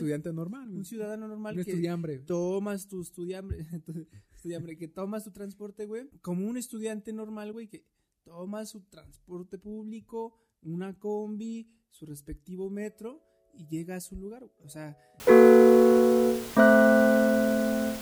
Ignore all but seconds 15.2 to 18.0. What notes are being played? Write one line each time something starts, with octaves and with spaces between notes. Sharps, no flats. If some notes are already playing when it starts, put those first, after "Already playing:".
A#3 F#4 A4 B4
A3 C4 C5 E5 F#6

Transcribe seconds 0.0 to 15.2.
estudiante normal. Un ciudadano normal Un que estudiambre. tomas tu estudiambre, tu estudiambre, que tomas tu transporte, güey, como un estudiante normal, güey, que toma su transporte público, una combi, su respectivo metro y llega a su lugar. O sea,